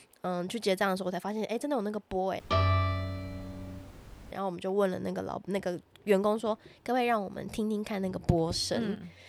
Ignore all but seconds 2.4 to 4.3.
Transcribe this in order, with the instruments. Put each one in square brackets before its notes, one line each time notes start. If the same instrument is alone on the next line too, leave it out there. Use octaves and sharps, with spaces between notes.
[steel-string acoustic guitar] F#2 [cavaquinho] D5 E5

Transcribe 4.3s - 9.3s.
然后我们就问了那个老那个员工说，可不可以让我们听听看那个波声？